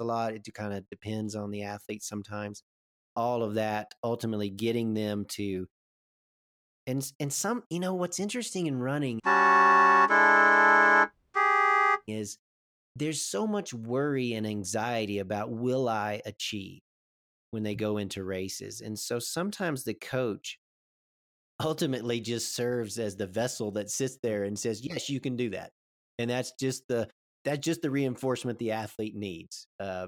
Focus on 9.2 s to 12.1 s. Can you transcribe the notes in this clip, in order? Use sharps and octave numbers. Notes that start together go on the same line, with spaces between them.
G3 C#4 F#4 A5
G#3 D4 E4 A4
G4 G#4